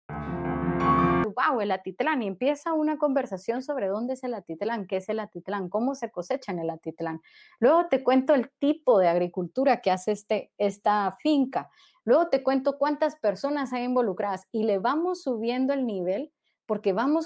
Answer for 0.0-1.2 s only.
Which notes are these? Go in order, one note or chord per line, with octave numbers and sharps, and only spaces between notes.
D2
C3 F3
D2
C3 F3
D2 C#6
C3 F3 D6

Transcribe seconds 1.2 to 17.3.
wow, el Atitlán. Y empieza una conversación sobre dónde es el Atitlán, qué es el Atitlán, cómo se cosecha en el Atitlán. Luego te cuento el tipo de agricultura que hace este, esta finca. Luego te cuento cuántas personas hay involucradas y le vamos subiendo el nivel porque vamos